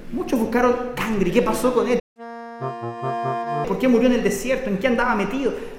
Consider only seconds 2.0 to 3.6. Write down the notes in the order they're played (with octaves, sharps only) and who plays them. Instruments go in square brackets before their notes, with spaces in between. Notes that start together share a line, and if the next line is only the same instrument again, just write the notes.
[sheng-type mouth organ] A#3
[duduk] C3 [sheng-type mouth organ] F4
[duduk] A#2
[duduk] C3 [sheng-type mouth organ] A#3
[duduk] C3
[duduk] D3 [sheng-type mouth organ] F4